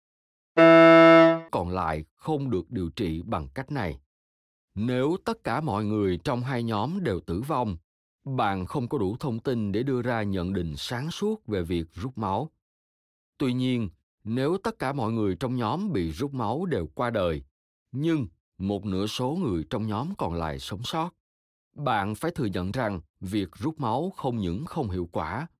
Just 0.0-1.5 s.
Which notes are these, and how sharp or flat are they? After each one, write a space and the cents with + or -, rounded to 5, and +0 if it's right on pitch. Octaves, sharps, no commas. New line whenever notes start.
E3 -5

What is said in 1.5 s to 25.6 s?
còn lại không được điều trị bằng cách này. Nếu tất cả mọi người trong hai nhóm đều tử vong, bạn không có đủ thông tin để đưa ra nhận định sáng suốt về việc rút máu. Tuy nhiên, nếu tất cả mọi người trong nhóm bị rút máu đều qua đời, nhưng một nửa số người trong nhóm còn lại sống sót, bạn phải thừa nhận rằng việc rút máu không những không hiệu quả